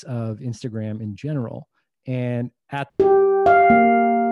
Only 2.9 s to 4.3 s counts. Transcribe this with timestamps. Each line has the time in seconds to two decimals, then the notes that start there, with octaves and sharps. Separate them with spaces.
3.00 G4
3.46 F5
3.70 A#3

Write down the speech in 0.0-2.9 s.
of Instagram in general. And at